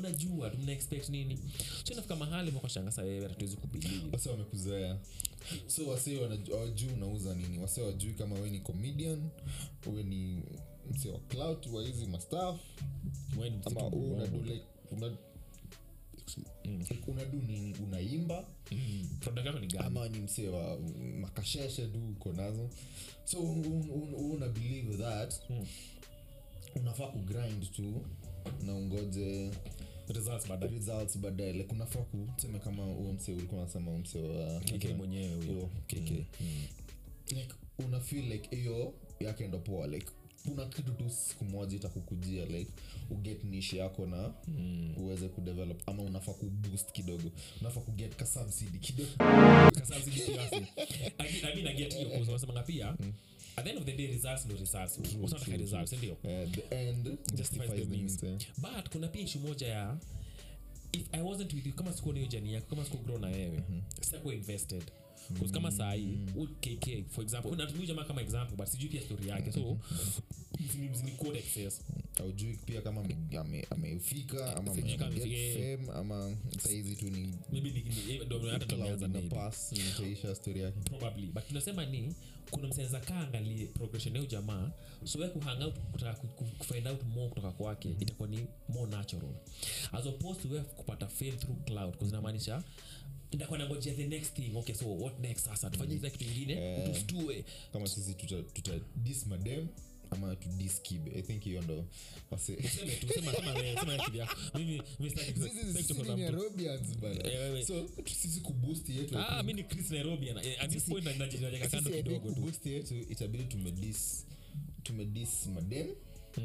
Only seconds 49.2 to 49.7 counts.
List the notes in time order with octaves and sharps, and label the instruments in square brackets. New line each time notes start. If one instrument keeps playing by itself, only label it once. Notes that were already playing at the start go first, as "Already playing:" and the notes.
Already playing: [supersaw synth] F2 D3 G#3 A#3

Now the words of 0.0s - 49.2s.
mnajua tu mna expect nini? So inafika mahali mwakashanga sasa wewe hatuwezi kubelieve wase wamekuzoea. So wase wanaju- unauza nini. Wase wajui kama we ni comedian we ni mse wa clout wa hizi mastaf. Ama unadu like una like unadu nini? Unaimba? Mm, ama ni msee wa makasheshe tu uko nazo. So un- un- un- una believe that. Unafaa kugrind tu na ungoje results baadaye. results baadaye. Like unafaa kuseme kama huo msee ulikuwa nasema msee wa KK mwenyewe huyo. huyo kk like una feel like hiyo yake ndo poa like kuna kitu tu siku moja itakukujia like uget nish yako na mm. uweze kudevelop ama unafaa kuboost kidogo. Unafaa kuget kasubsidi kidogo.